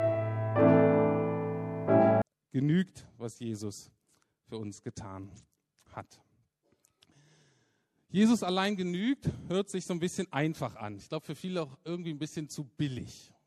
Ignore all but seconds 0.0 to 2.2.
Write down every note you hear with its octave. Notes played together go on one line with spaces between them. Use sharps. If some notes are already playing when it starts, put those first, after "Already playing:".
Already playing: A2 E5
F2 E3 A3 D4 D5
A2 G3 C#4 E4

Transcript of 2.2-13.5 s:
genügt, was Jesus für uns getan hat. Jesus allein genügt, hört sich so ein bisschen einfach an. Ich glaube, für viele auch irgendwie ein bisschen zu billig.